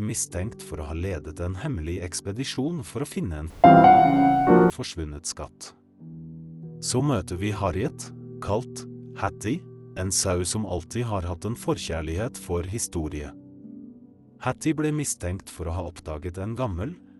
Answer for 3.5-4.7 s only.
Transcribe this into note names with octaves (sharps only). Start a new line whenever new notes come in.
E3 G3 C4 F4 F5
F#5
C#3
F3 A#3 D4 F#4